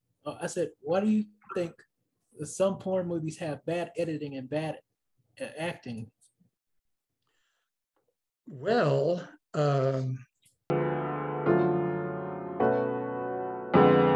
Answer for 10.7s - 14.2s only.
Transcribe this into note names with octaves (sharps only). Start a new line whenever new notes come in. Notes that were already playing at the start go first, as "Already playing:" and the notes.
Already playing: D2 D3 F3 G#3 B3
F#2 D3 F3 A3 F4
B2 A3 C#4 F#4 B4
F2 D3 G#3 B3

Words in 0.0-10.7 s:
Uh, I said, why do you think some porn movies have bad editing and bad uh, acting? Well, um,